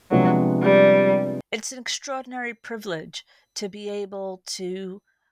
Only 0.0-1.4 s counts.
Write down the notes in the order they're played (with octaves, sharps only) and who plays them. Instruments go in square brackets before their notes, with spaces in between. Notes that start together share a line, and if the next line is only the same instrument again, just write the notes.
[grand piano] C3 F3 G#3 B3 D4 [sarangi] F#3
[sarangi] G3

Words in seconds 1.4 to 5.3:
It's an extraordinary privilege to be able to